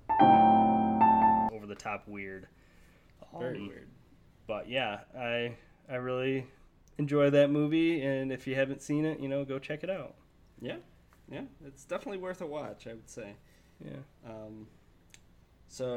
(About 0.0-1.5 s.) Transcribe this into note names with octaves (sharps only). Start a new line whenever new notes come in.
A5
A2 F#3 C4 D#4 G5
A5
A5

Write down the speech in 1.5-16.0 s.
over the top weird. Very Um, weird. But yeah, I, I really enjoy that movie, and if you haven't seen it, you know, go check it out. Yeah, yeah, it's definitely worth a watch. I would say. Yeah. Um, so